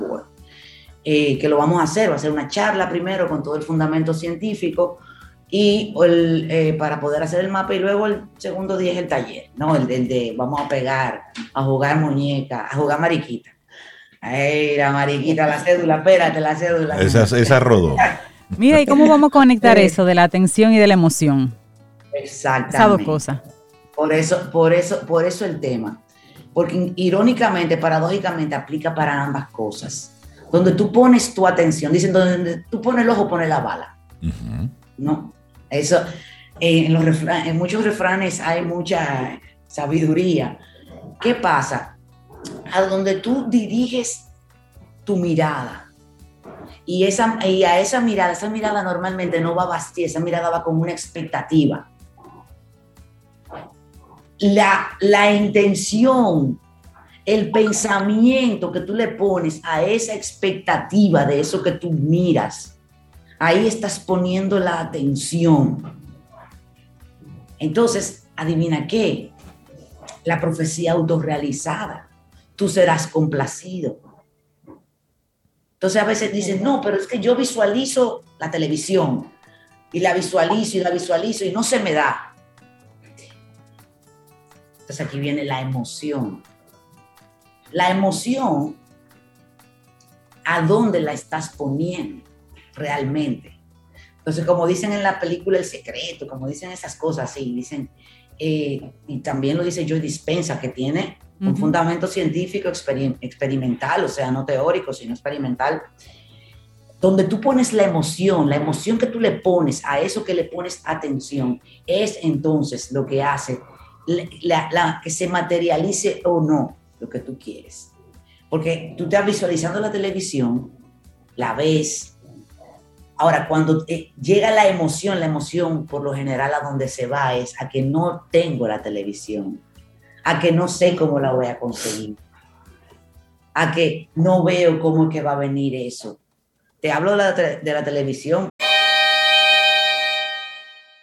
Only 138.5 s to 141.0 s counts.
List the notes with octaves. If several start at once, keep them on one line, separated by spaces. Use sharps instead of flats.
D#5 G5